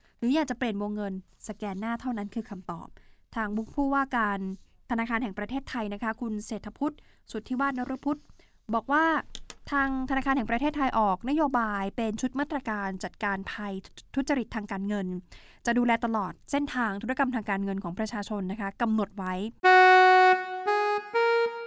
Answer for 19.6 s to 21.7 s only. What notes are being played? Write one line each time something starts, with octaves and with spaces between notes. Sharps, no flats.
F#4
G#4
A#4